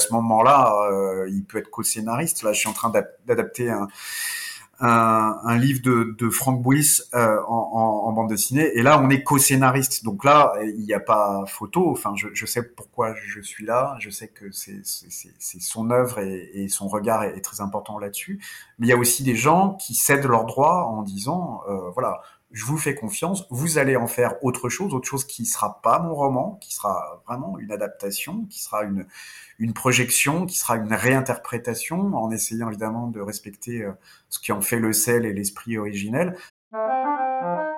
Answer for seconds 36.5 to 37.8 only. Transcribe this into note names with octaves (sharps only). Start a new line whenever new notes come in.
A3
C4
D4
C4
F3
D#4